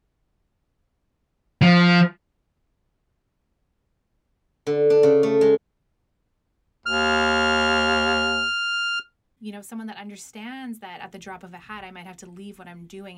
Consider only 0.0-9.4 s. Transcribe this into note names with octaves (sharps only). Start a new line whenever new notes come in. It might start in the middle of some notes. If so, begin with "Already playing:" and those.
F3
D3
D4
C#3
A3
G#3
D#2 F6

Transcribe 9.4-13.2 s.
You know, someone that understands that at the drop of a hat, I might have to leave what I'm doing